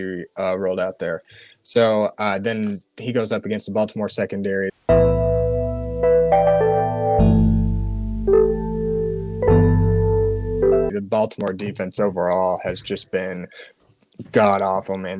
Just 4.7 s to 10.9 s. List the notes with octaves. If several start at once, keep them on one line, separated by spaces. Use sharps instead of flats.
B1 A2 E3 B3 B4 E5
B4 E5
D5 G5
D5 G5
A4 D5
G1 G2 E3 A3
G4
A4
B4
G1 G2 E3 B3 A4
G4 B4
E5